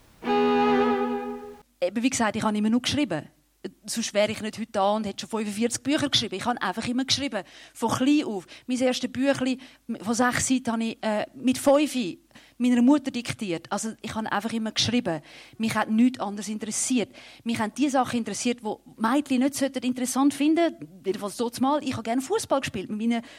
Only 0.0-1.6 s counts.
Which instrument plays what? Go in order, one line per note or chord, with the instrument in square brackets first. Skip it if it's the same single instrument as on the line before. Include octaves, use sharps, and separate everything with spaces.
[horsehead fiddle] B3 G#4